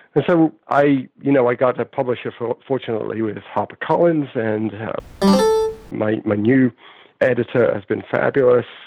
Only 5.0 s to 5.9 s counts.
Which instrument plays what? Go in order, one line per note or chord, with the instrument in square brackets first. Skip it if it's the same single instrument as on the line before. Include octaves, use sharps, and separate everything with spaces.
[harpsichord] G3
D4
C4
A4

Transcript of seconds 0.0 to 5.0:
And so I, you know, I got a publisher for, fortunately with HarperCollins, and uh,